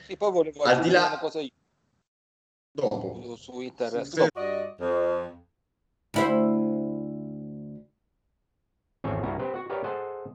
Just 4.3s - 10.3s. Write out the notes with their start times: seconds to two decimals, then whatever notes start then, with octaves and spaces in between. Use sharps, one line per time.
4.36 G2 F#4 D5 D#5
4.81 F2
6.14 D2 E4 C5
9.04 G#1 E2 C4 A4 C#5 G#5
9.23 C2 G2 A#3 E4 F#4 A#5
9.39 C4 G4 B4 C5
9.54 F#4 F#5
9.70 G4 A#4 B4 C#5 D5 F5
9.84 G#4 A4 C5 D#5 F#5 A5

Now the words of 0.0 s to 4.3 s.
Sì, poi volevo Al di là... una cosa io. Dopo. Su Inter. Se dopo.